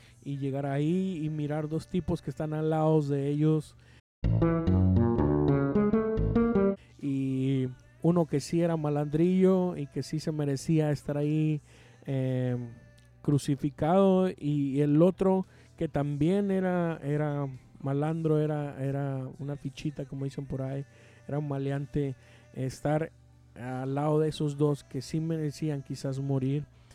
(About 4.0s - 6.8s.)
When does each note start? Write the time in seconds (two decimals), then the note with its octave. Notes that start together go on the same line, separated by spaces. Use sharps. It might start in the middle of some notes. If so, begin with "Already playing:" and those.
4.24 A1
4.42 E3
4.67 F#2
4.96 A#2
5.18 D2
5.48 C#3
5.75 G#3
5.93 A3
6.17 G#1
6.35 A#3
6.55 G3